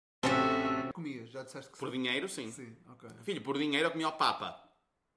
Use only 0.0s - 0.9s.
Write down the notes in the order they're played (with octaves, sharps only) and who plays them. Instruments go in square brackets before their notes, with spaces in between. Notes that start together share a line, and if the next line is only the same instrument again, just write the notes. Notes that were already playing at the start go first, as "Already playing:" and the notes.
[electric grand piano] A1 C3 A5 [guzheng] C4 C#4 A4 [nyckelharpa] F#4 E5